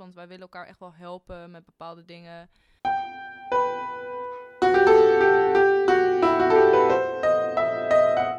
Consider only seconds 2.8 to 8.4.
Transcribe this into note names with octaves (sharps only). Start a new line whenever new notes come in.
G5
B4
F#4
G4
A4
G4
G4
F#4
E4
F#4
A4
G4
B4
C5
D#5
E5
D#5
F#5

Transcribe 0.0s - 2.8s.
Want wij willen elkaar echt wel helpen met bepaalde dingen.